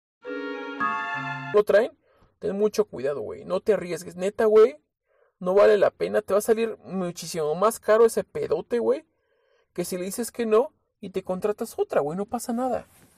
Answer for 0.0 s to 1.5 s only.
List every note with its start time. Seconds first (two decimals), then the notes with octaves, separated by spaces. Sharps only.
0.25 C#4 D4 G#4 A#4 B4
0.80 F5 A5 C#6 D#6 G#6
1.14 C#3 C4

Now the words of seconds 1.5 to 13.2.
lo traen, ten mucho cuidado, güey. No te arriesgues. Neta, güey. No vale la pena. Te va a salir muchísimo más caro ese pedote, güey. Que si le dices que no y te contratas otra, güey. No pasa nada.